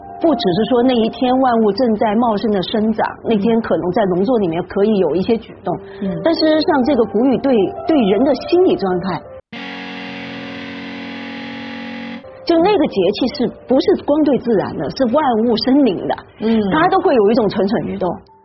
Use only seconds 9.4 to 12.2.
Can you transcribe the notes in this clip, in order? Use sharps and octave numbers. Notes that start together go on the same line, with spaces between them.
A#3 C#4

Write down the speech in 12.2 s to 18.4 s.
就那个节气是不是光对自然的，是万物生灵的，嗯，它都会有一种蠢蠢欲动。